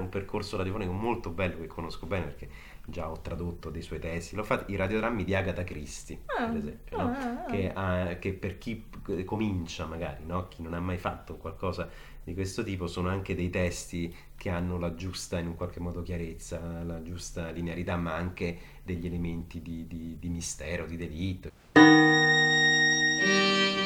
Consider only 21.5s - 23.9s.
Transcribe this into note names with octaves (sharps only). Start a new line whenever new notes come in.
D#3 B3 A#6
G3 G4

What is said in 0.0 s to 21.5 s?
un percorso radiofonico molto bello che conosco bene perché già ho tradotto dei suoi testi, l'ho fatto i radiodrammi di Agatha Christie Ah, per esempio, ah, no? ah, ah. che, ha- che per chi comincia magari, no? chi non ha mai fatto qualcosa di questo tipo, sono anche dei testi che hanno la giusta, in un qualche modo, chiarezza, la giusta linearità, ma anche degli elementi di, di- di mistero, di delitto.